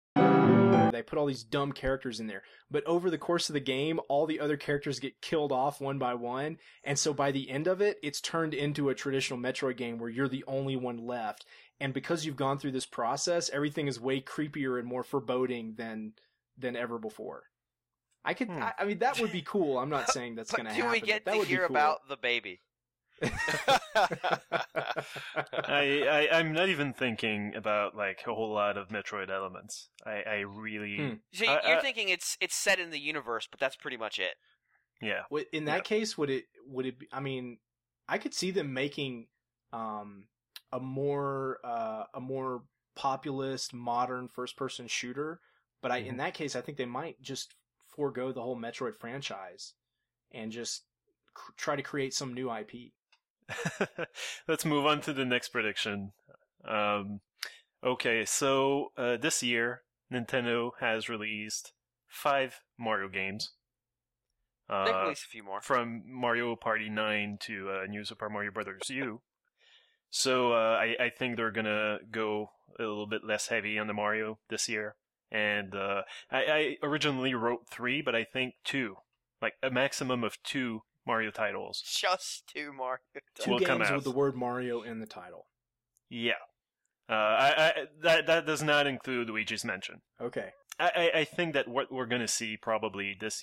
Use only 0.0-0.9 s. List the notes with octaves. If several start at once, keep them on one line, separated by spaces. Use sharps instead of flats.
C#3 E3 G3 F#5
A#2 G3
A2 E3 G5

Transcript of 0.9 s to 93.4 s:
they put all these dumb characters in there. But over the course of the game, all the other characters get killed off one by one. And so by the end of it, it's turned into a traditional Metroid game where you're the only one left. And because you've gone through this process, everything is way creepier and more foreboding than, than ever before. I could, Hmm. I, I mean, that would be cool. I'm not saying that's going to happen. do we get to hear cool. about the baby? I, I I'm not even thinking about like a whole lot of Metroid elements. I I really Hmm. So you're I- thinking it's it's set in the universe, but that's pretty much it. yeah. In that Yeah. case, would it would it? Be, I mean, I could see them making um a more uh a more populist, modern first person shooter. But I, in that case, I think they might just forego the whole Metroid franchise and just cr- try to create some new IP. Let's move on to the next prediction. Um, okay, so uh, this year Nintendo has released five Mario games. They Uh, release a few more. from Mario Party 9 to uh, New Super Mario Brothers U. So uh, I, I think they're gonna go a little bit less heavy on the Mario this year. And uh, I, I originally wrote three, but I think two, like a maximum of two Mario titles. Just two more. Two Will come games out. with the word Mario in the title. Yeah, uh, I, I, that that does not include Luigi's Mansion. Okay. I, I, I think that what we're gonna see probably this